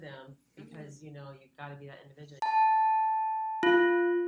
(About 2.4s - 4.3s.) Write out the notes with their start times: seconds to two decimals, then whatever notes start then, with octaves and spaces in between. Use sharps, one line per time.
2.42 A5
3.63 F4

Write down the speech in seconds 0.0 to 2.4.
them because you know you've got to be that individual